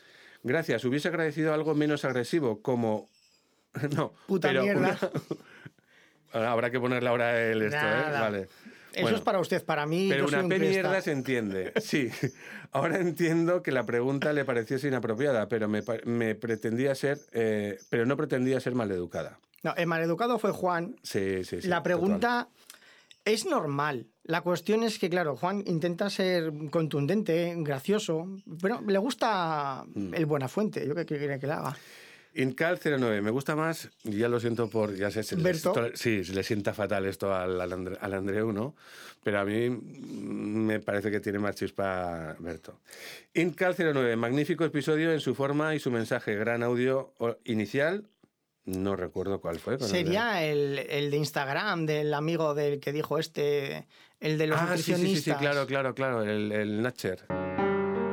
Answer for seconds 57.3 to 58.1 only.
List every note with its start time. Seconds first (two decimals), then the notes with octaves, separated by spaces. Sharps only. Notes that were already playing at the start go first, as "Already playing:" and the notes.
Already playing: F#2 D3
57.58 G3
57.95 A#3